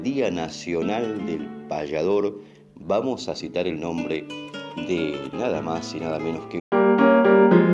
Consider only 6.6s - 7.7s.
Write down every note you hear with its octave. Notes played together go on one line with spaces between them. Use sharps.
G3 A#3
A#3 C#4
G3 A#3
F3 G#3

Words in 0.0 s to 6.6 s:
Día Nacional del Payador, vamos a citar el nombre de nada más y nada menos que